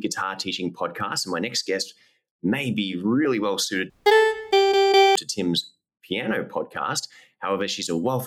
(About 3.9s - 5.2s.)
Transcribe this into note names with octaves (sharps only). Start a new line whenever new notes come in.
G#4
A4
G4
G4
G4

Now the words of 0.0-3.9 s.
Guitar Teaching Podcast, and my next guest may be really well suited